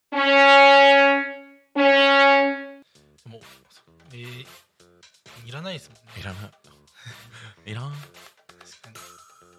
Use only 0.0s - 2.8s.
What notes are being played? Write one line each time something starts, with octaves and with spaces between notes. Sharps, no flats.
C#4
C#4